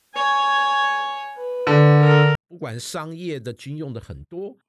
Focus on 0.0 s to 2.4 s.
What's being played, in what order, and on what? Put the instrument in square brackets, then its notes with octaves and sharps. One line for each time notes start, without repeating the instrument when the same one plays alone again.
[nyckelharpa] C#5 G#5
B4
[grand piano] D3
[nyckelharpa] A4 A#4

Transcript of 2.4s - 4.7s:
不管商业的、军用的很多。